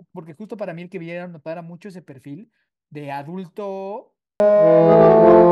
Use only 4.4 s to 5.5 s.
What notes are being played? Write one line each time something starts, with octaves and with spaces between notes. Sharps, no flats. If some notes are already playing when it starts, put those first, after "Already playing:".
Already playing: G#3
E3
A3 G#4
G4
F#4
F3
F4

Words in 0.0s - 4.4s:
mu- porque justo para mí el que notar era mucho ese perfil de adulto